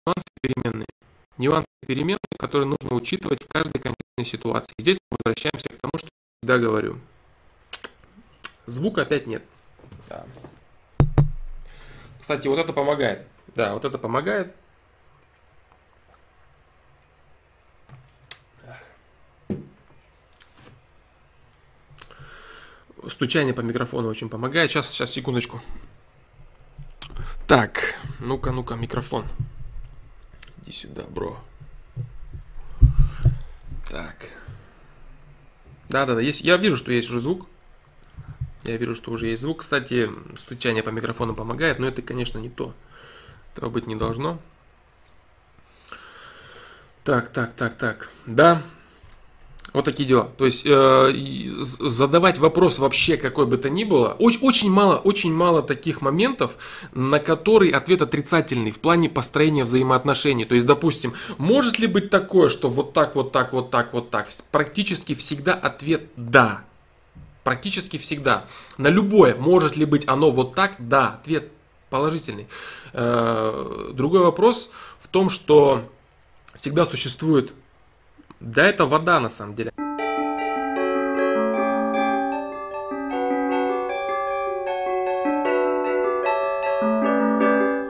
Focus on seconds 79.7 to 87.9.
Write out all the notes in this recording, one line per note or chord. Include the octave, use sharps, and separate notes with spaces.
D4
A4 E5 G5
D4
A4 E5 G5
C#4
F#4 A4 C#5
C#4
F#4 A4 C#5
A3
C#4 G4 C#5 G5
A3
C#4 G4 C#5 G5
G4
D5 A5
G4
D5 A5
C#4
F#4 B4 F#5 A5
C#4
F#4 B4 F#5 A5
G4
C#5 G5
G4
C#5 G5
F#4
C#5 F#5 A5
F#4
C#5 F#5 A5
D4
F#4 B4 E5 A5
D4
F#4 B4 E5 A5
G4
C#5 E5 A5
G4
C#5 E5 A5
A3
C#4 G4 B4 D5
A3
C#4 G4 B4 D5
G4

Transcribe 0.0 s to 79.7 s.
Нюансы переменные. Нюансы переменные, которые нужно учитывать в каждой конкретной ситуации. Здесь мы возвращаемся к тому, что всегда говорю. Звука опять нет. Да. Кстати, вот это помогает. Да, вот это помогает. Стучание по микрофону очень помогает. Сейчас, сейчас, секундочку. Так, ну-ка, ну-ка, микрофон. Иди сюда, бро. Так. Да-да-да, есть. Я вижу, что есть уже звук. Я вижу, что уже есть звук. Кстати, стучание по микрофону помогает, но это, конечно, не то. Этого быть не должно. Так, так, так, так. Да, вот такие дела. То есть э, задавать вопрос вообще какой бы то ни было, очень, очень мало, очень мало таких моментов, на которые ответ отрицательный в плане построения взаимоотношений. То есть, допустим, может ли быть такое, что вот так, вот так, вот так, вот так? Практически всегда ответ да. Практически всегда. На любое, может ли быть оно вот так, да, ответ положительный. Э, другой вопрос в том, что всегда существует да, это вода на самом деле,